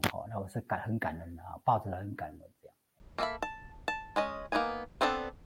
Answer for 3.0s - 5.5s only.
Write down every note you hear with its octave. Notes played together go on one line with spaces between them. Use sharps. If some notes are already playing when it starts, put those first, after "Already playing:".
A#3 A4 D#5 E5 B5
A5
A5
G#3 C#4 D#5
A#3 B3 D4 D#4 G#5
B3 C4 D4 G#4 A4